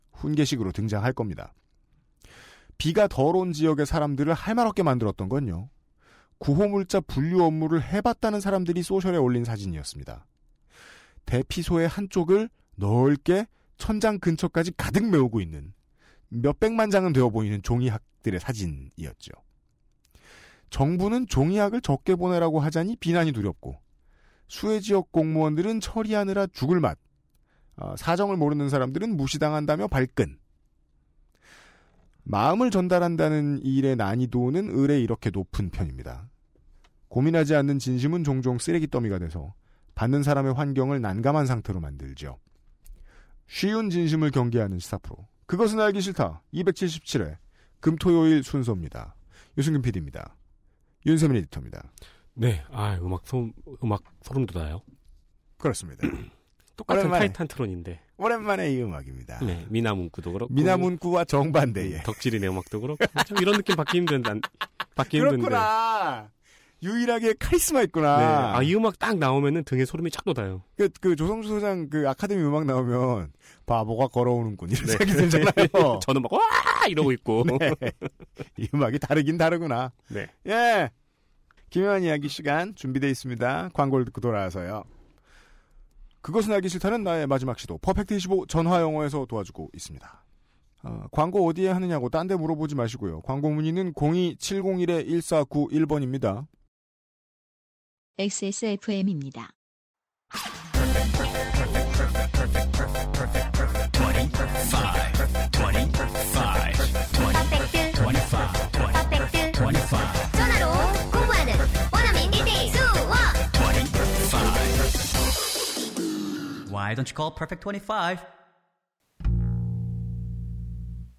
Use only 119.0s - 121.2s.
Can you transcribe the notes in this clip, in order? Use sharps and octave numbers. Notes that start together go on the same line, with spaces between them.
A#1 E2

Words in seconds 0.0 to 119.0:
훈계식으로 등장할 겁니다. 비가 덜온 지역의 사람들을 할 말 없게 만들었던 건요. 구호물자 분류 업무를 해봤다는 사람들이 소셜에 올린 사진이었습니다. 대피소의 한쪽을 넓게 천장 근처까지 가득 메우고 있는 몇백만 장은 되어 보이는 종이학들의 사진이었죠. 정부는 종이학을 적게 보내라고 하자니 비난이 두렵고 수해 지역 공무원들은 처리하느라 죽을 맛, 어, 사정을 모르는 사람들은 무시당한다며 발끈. 마음을 전달한다는 일의 난이도는 의뢰 이렇게 높은 편입니다. 고민하지 않는 진심은 종종 쓰레기 더미가 돼서 받는 사람의 환경을 난감한 상태로 만들죠. 쉬운 진심을 경계하는 시사 프로. 그것은 알기 싫다. 277회 금토요일 순서입니다. 유승균 PD입니다. 윤세민 에디터입니다. 네, 아 음악 소 음악 소름 돋아요. 그렇습니다. 똑같은 오랜만에. 타이탄 트론인데. 오랜만에 이 음악입니다. 네, 미나문구도 그렇고. 미나문구와 정반대의. 덕질인의 음악도 그렇고. 참 이런 느낌 받기 힘든 난 받기 힘든데. 그렇구나. 유일하게 카리스마 네, 있구나. 아이 음악 딱 나오면은 등에 소름이 쫙 돋아요. 그, 그 조성주 소장 그 아카데미 음악 나오면 바보가 걸어오는군 이런 네. 생각이 들잖아요. 저는 막 와 이러고 있고. 네. 이 음악이 다르긴 다르구나. 네. 예. 기묘한 이야기 시간 준비되어 있습니다. 광고를 듣고 돌아와서요. 그것은 알기 싫다는 나의 마지막 시도 퍼펙트 25 전화 영어에서 도와주고 있습니다. 어, 광고 어디에 하느냐고 딴 데 물어보지 마시고요. 광고 문의는 02701-1491번입니다. XSFM입니다. 퍼펙트 25 퍼펙트 25 전화로 공부하는 원어민 1대1 수업 Why don't you call Perfect 25?